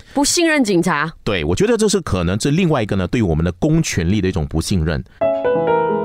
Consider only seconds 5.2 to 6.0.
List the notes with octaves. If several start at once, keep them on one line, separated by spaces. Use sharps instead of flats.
C#4 E5
B4
E3
A#4
G#3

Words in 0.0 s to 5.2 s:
不信任警察？对，我觉得这是可能这另外一个呢，对我们的公权力的一种不信任。